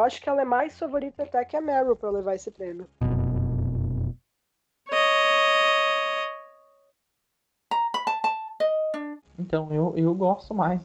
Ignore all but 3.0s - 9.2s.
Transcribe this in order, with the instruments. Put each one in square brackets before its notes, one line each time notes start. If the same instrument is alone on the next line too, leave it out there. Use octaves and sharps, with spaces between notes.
[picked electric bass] F1 F#2 B2
[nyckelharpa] C#5 D#5
[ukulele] A#5
B5
A5
A5
D#5
D4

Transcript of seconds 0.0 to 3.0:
acho que ela é mais favorita até que a Meryl para levar esse prêmio.